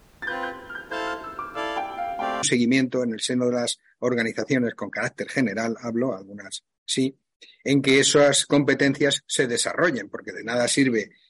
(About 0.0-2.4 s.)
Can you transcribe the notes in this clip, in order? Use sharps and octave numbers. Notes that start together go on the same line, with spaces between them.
A6
C4 F4 B4 G6
G6
F6
G6
E4 A4 C5 F5 A5 G6
F6
E6
D6
E4 A4 D5 F5 E6
G5
F5
A3 C4 G4 D5 F5 G5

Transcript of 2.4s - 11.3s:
seguimiento en el seno de las organizaciones con carácter general, hablo, algunas sí, en que esas competencias se desarrollen, porque de nada sirve